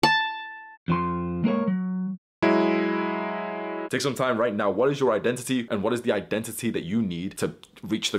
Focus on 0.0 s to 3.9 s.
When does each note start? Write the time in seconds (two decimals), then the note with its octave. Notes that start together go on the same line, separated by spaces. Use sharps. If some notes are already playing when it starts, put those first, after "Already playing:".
0.03 A5
0.88 F2 F3 C6
1.44 G#3 A#3 A#4 C#5
1.68 F#3
2.42 F#3 G#3 E4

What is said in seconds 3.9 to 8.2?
Take some time right now. What is your identity and what is the identity that you need to reach the